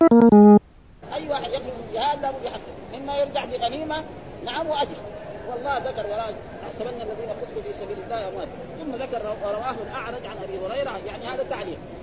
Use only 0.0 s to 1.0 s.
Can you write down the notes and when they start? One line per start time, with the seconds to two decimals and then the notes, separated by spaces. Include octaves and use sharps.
0.01 E4
0.11 A#3
0.22 A#3
0.32 G#3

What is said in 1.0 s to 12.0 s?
أي واحد يخرج من الجهاد لابد يحصل. إما يرجع بغنيمة نعم وأجر. والله ذكر ولا تحسبن الذين قتلوا في سبيل الله أموات. ثم ذكر ورواه الأعرج عن أبي هريرة يعني هذا تعليق.